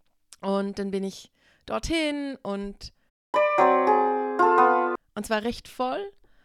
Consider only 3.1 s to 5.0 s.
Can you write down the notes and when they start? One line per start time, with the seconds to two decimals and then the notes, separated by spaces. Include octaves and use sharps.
3.34 D5 B5
3.58 F#3 C4 D5
3.87 G#4
4.39 F4 A4
4.58 B3